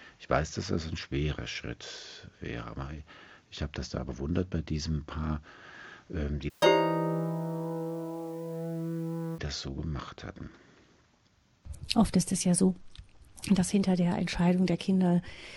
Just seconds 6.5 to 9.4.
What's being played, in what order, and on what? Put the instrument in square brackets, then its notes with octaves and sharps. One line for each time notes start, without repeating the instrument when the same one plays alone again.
[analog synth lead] E3 [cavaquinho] D#4 A#5 D#6 [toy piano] G4 C5 D5